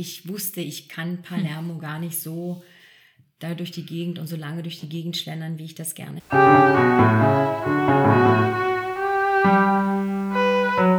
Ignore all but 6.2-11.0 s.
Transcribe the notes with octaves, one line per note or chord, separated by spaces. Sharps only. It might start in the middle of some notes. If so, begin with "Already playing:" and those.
C#3 G4
D3
C#3
B2 F#4
A2
C#3 E4
D3 F#4
C#3
A2
B2 F#4
A2
F#4
G4
G3
B4
F#3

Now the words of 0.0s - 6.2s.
ich wusste, ich kann Palermo hm. gar nicht so da durch die Gegend und so lange durch die Gegend schlendern, wie ich das gerne